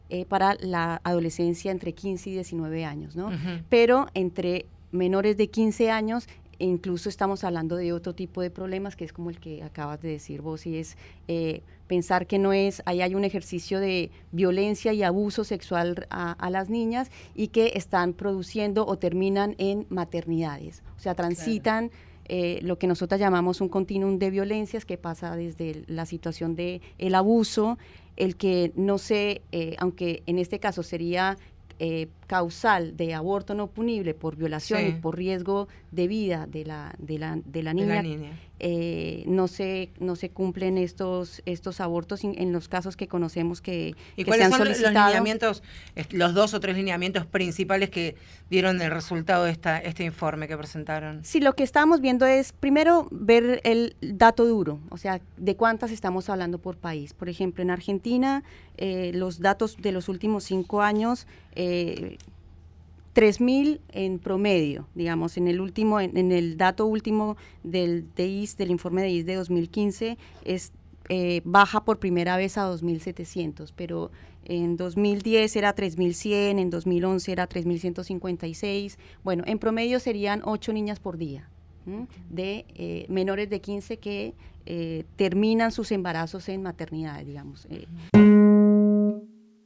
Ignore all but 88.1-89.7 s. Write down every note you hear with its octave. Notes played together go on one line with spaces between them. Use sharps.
G#3